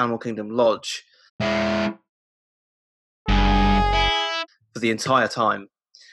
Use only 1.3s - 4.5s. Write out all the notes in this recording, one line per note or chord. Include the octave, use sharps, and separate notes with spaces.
G#3 E4
F#1 G2 G#4
E4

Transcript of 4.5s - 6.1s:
for the entire time,